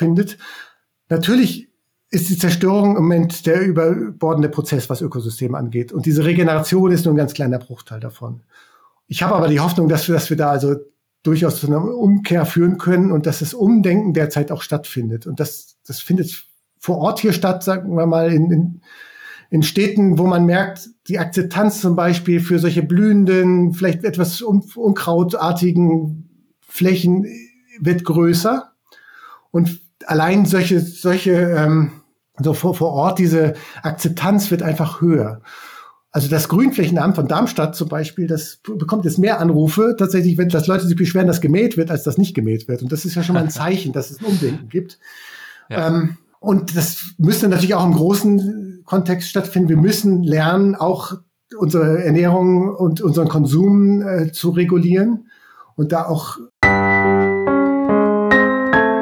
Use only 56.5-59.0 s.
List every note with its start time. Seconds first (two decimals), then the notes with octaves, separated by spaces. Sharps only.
56.63 G2 B6
57.04 G3
57.47 C#4
57.89 G#3
58.31 C4 A#6
58.73 A3 G#6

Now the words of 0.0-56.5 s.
findet. Natürlich ist die Zerstörung im Moment der überbordende Prozess, was Ökosysteme angeht. Und diese Regeneration ist nur ein ganz kleiner Bruchteil davon. Ich habe aber die Hoffnung, dass wir, dass wir da also durchaus zu einer Umkehr führen können und dass das Umdenken derzeit auch stattfindet. Und das, das findet vor Ort hier statt, sagen wir mal, in, in, in Städten, wo man merkt, die Akzeptanz zum Beispiel für solche blühenden, vielleicht etwas unkrautartigen Flächen wird größer. Und allein solche, solche, ähm, so vor, vor Ort, diese Akzeptanz wird einfach höher. Also das Grünflächenamt von Darmstadt zum Beispiel, das bekommt jetzt mehr Anrufe tatsächlich, wenn das Leute sich beschweren, dass gemäht wird, als dass nicht gemäht wird. Und das ist ja schon mal ein Zeichen, dass es ein Umdenken gibt. Ja. Ähm, und das müsste natürlich auch im großen Kontext stattfinden. Wir müssen lernen, auch unsere Ernährung und unseren Konsum äh, zu regulieren und da auch